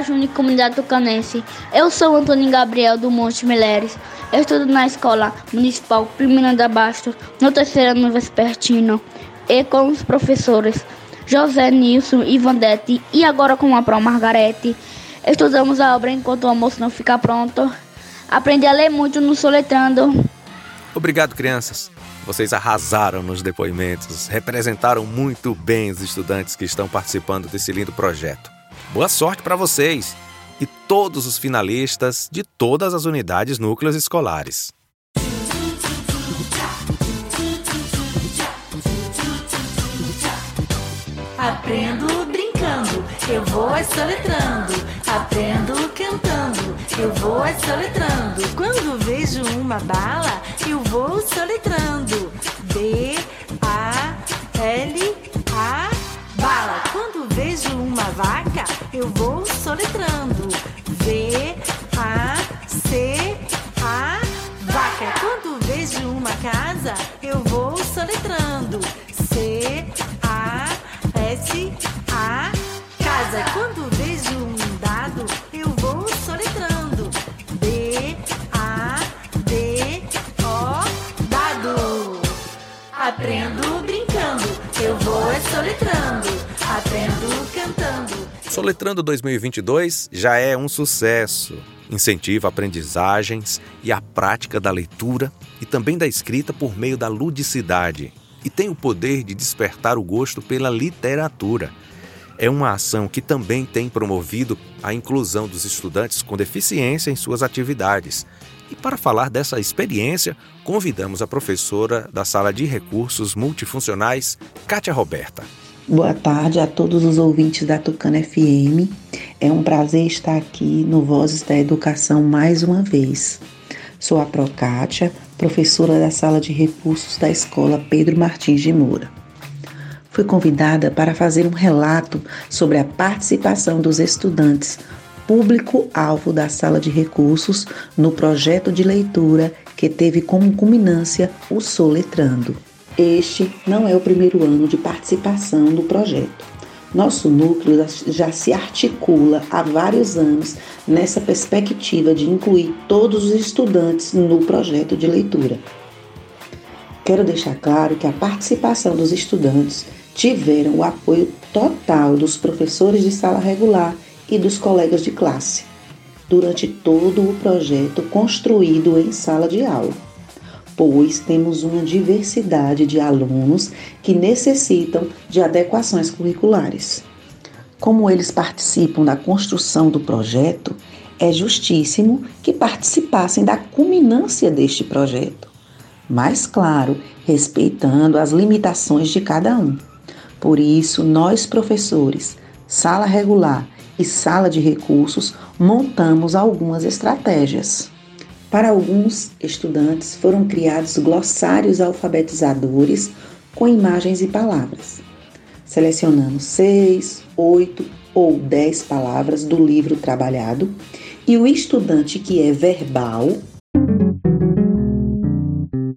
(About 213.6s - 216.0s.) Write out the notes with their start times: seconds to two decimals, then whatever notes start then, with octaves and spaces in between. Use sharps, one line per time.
213.75 F#2 C#3 C4 D4
213.88 G3 A3
214.00 F#3 G#3
214.24 D#2 C#3 E3 F#3
214.40 E3 F#3
214.57 F#3 G#3
214.74 C#2 B2
215.23 F2 D3
215.73 C3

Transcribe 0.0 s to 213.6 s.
Júnior Comunidade Tucanense. Eu sou Antônio Gabriel do Monte Mileres. Eu estudo na Escola Municipal Miranda Bastos, no terceiro ano vespertino, e com os professores José Nilson e Vandete, e agora com a Pro Margarete. Estudamos a obra enquanto o almoço não fica pronto. Aprendi a ler muito no Soletrando. Obrigado, crianças. Vocês arrasaram nos depoimentos, representaram muito bem os estudantes que estão participando desse lindo projeto. Boa sorte para vocês e todos os finalistas de todas as unidades núcleos escolares. Aprendo brincando, eu vou soletrando. Aprendo cantando, eu vou soletrando. Quando vejo uma bala, eu vou soletrando. B, A, L, A, bala. Quando vejo uma vaca, eu vou soletrando. V, A, C, A, vaca. Quando vejo uma casa, eu vou soletrando. C, A, vou é soletrando. Aprendo cantando. Soletrando 2022 já é um sucesso. Incentiva aprendizagens e a prática da leitura e também da escrita por meio da ludicidade e tem o poder de despertar o gosto pela literatura. É uma ação que também tem promovido a inclusão dos estudantes com deficiência em suas atividades. E para falar dessa experiência, convidamos a professora da Sala de Recursos Multifuncionais, Kátia Roberta. Boa tarde a todos os ouvintes da Tucana FM. É um prazer estar aqui no Vozes da Educação mais uma vez. Sou a Procátia, professora da Sala de Recursos da Escola Pedro Martins de Moura. Fui convidada para fazer um relato sobre a participação dos estudantes, público-alvo da Sala de Recursos, no projeto de leitura que teve como culminância o Soletrando. Este não é o primeiro ano de participação do projeto. Nosso núcleo já se articula há vários anos nessa perspectiva de incluir todos os estudantes no projeto de leitura. Quero deixar claro que a participação dos estudantes tiveram o apoio total dos professores de sala regular e dos colegas de classe durante todo o projeto construído em sala de aula, pois temos uma diversidade de alunos que necessitam de adequações curriculares. Como eles participam da construção do projeto, é justíssimo que participassem da culminância deste projeto. Mas, claro, respeitando as limitações de cada um. Por isso, nós, professores, sala regular e sala de recursos, montamos algumas estratégias. Para alguns estudantes, foram criados glossários alfabetizadores com imagens e palavras. Selecionamos seis, oito ou dez palavras do livro trabalhado e o estudante que é verbal